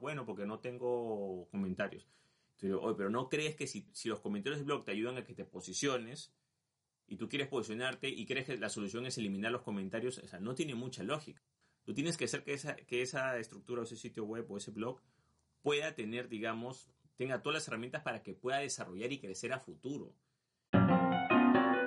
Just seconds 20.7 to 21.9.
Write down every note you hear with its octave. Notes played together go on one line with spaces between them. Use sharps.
F#2 A#2 G3
F3 C4 A#4
F#5
A3 B3 C#4 D#4 F4 D#5
C4 F4 F#4 A#4 C#5 D5
B4